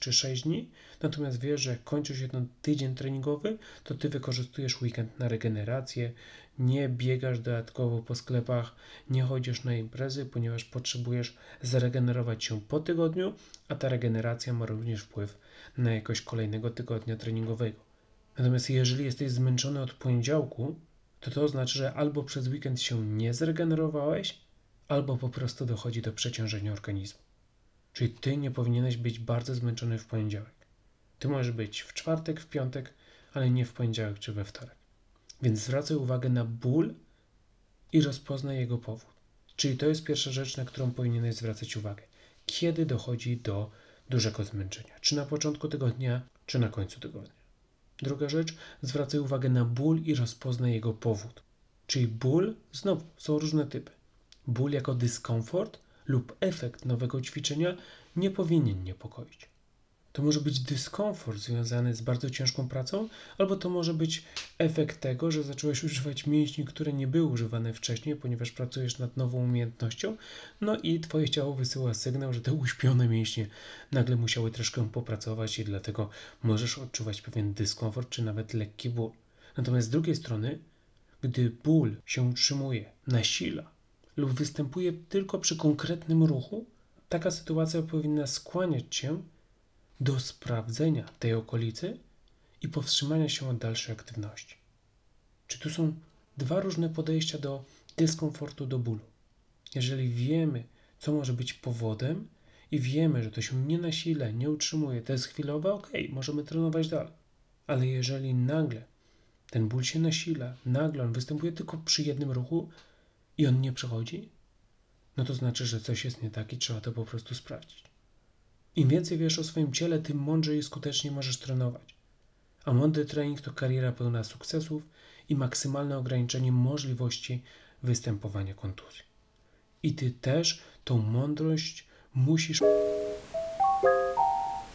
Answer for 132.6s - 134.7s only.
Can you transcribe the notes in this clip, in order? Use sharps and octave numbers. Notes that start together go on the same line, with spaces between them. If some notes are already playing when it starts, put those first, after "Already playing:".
D4 G#4 B4 D#5
E5
G5 C#6
G4 C5 F5 D#6 G#6
F5 G5 A5 A#5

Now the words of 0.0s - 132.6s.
czy 6 dni, natomiast wiesz, że kończy się ten tydzień treningowy, to ty wykorzystujesz weekend na regenerację, nie biegasz dodatkowo po sklepach, nie chodzisz na imprezy, ponieważ potrzebujesz zregenerować się po tygodniu, a ta regeneracja ma również wpływ na jakość kolejnego tygodnia treningowego. Natomiast jeżeli jesteś zmęczony od poniedziałku, to to oznacza, że albo przez weekend się nie zregenerowałeś, albo po prostu dochodzi do przeciążenia organizmu. Czyli ty nie powinieneś być bardzo zmęczony w poniedziałek. Ty możesz być w czwartek, w piątek, ale nie w poniedziałek czy we wtorek. Więc zwracaj uwagę na ból i rozpoznaj jego powód. Czyli to jest pierwsza rzecz, na którą powinieneś zwracać uwagę. Kiedy dochodzi do dużego zmęczenia? Czy na początku tygodnia, czy na końcu tygodnia? Druga rzecz, zwracaj uwagę na ból i rozpoznaj jego powód. Czyli ból, znowu, są różne typy. Ból jako dyskomfort lub efekt nowego ćwiczenia nie powinien niepokoić. To może być dyskomfort związany z bardzo ciężką pracą, albo to może być efekt tego, że zacząłeś używać mięśni, które nie były używane wcześniej, ponieważ pracujesz nad nową umiejętnością, no i twoje ciało wysyła sygnał, że te uśpione mięśnie nagle musiały troszkę popracować i dlatego możesz odczuwać pewien dyskomfort czy nawet lekki ból. Natomiast z drugiej strony, gdy ból się utrzymuje, nasila lub występuje tylko przy konkretnym ruchu, taka sytuacja powinna skłaniać cię do sprawdzenia tej okolicy i powstrzymania się od dalszej aktywności. Czy tu są dwa różne podejścia do dyskomfortu, do bólu? Jeżeli wiemy, co może być powodem i wiemy, że to się nie nasila, nie utrzymuje, to jest chwilowe, ok, możemy trenować dalej. Ale jeżeli nagle ten ból się nasila, nagle on występuje tylko przy jednym ruchu i on nie przechodzi, no to znaczy, że coś jest nie tak i trzeba to po prostu sprawdzić. Im więcej wiesz o swoim ciele, tym mądrzej i skutecznie możesz trenować. A mądry trening to kariera pełna sukcesów i maksymalne ograniczenie możliwości występowania kontuzji. I ty też tą mądrość musisz